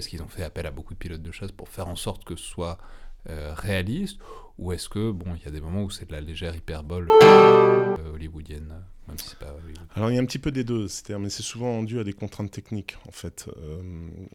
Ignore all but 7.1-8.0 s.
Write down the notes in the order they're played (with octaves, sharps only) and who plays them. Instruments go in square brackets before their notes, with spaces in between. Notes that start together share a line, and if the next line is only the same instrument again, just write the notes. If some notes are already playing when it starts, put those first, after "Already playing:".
Already playing: [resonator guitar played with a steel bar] A4
B2 G3